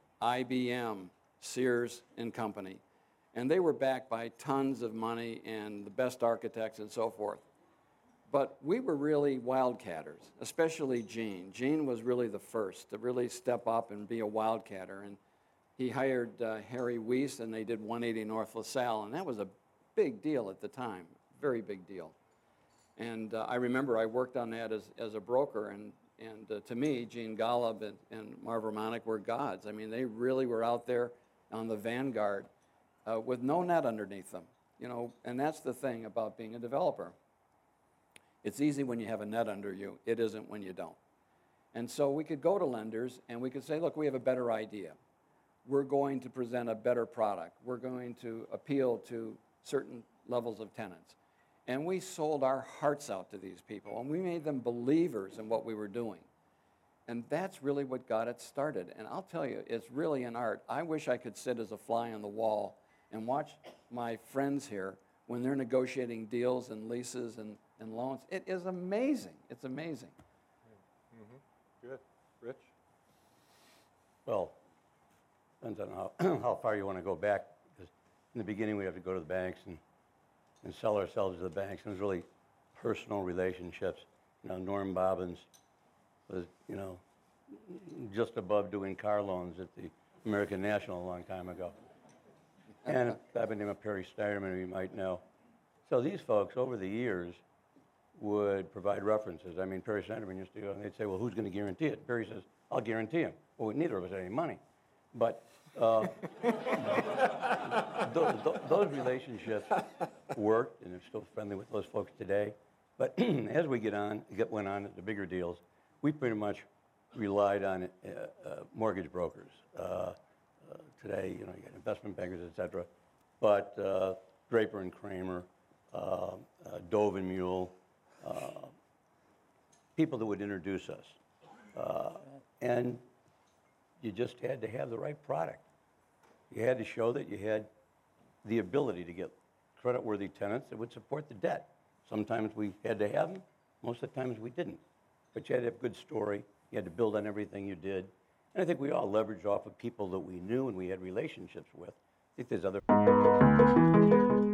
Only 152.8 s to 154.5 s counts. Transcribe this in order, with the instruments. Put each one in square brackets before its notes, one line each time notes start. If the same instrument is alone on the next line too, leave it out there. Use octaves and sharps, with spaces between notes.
[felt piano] G#2
B3
B3
D2
B3
E3
G#3
B3
G#3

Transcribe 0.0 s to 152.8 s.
IBM, Sears and Company. And they were backed by tons of money and the best architects and so forth. But we were really wildcatters, especially Gene. Gene was really the first to really step up and be a wildcatter. And he hired uh, Harry Weiss, and they did 180 North LaSalle, and that was a big deal at the time, very big deal. And uh, I remember I worked on that as, as a broker, and, and uh, to me, Gene Golub and, and Marv Romanek were gods. I mean, they really were out there on the vanguard uh, with no net underneath them. You know, and that's the thing about being a developer. It's easy when you have a net under you. It isn't when you don't. And so we could go to lenders and we could say, look, we have a better idea. We're going to present a better product. We're going to appeal to certain levels of tenants. And we sold our hearts out to these people and we made them believers in what we were doing. And that's really what got it started. And I'll tell you, it's really an art. I wish I could sit as a fly on the wall and watch my friends here when they're negotiating deals and leases and, and loans. It is amazing. It's amazing. Mm-hmm. Good. Rich? Well, depends on how, how far you want to go back. Because in the beginning, we have to go to the banks and, and sell ourselves to the banks. And it was really personal relationships. You know, Norm Bobins was, you know, just above doing car loans at the American National a long time ago. And by the name of Perry Steinerman, you might know. So these folks, over the years, would provide references. I mean, Perry Steinerman used to go, and they'd say, well, who's going to guarantee it? Perry says, I'll guarantee him. Well, neither of us had any money. But uh, those, those relationships worked, and they're still friendly with those folks today. But as we get on, get went on to the bigger deals, we pretty much relied on uh, uh, mortgage brokers. Uh, uh, today, you know, you got investment bankers, et cetera. But uh, Draper and Kramer, Dovenmuehle, people that would introduce us. And you just had to have the right product. You had to show that you had the ability to get creditworthy tenants that would support the debt. Sometimes we had to have them, most of the times we didn't. But you had to have a good story, you had to build on everything you did. And I think we all leveraged off of people that we knew and we had relationships with. I think there's other